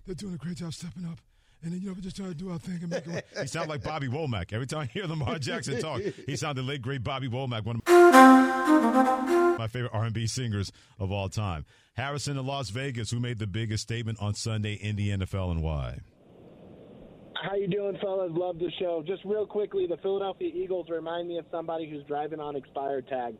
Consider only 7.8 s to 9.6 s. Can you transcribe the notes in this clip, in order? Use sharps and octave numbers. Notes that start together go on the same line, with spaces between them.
F4
C4
D#4
A#3
C4
C4
F4